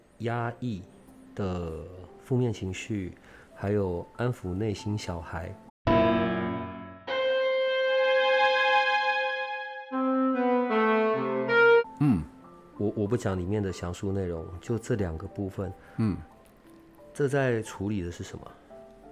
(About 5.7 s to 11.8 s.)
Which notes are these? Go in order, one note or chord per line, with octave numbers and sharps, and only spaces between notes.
F#2 A#2 A#3 E4
C5
G#5
C4
B3
A3
C3
A#4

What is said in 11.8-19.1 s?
嗯。我我不讲里面的详述内容，就这两个部分，嗯。这在处理的是什么？